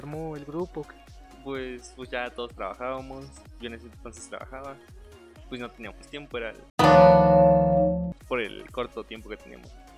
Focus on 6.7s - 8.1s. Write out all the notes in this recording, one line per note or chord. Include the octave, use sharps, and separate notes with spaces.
D2 D#3 F3 B3 D4 C#5 F5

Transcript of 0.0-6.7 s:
armó el grupo? Pues, pues ya todos trabajábamos. Yo en ese entonces trabajaba. Pues no teníamos tiempo, era